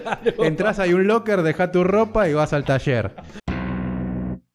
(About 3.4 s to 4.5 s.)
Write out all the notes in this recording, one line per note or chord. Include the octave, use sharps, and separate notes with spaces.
B1 E2 C3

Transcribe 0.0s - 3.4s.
Entrás, hay un locker, deja tu ropa y vas al taller.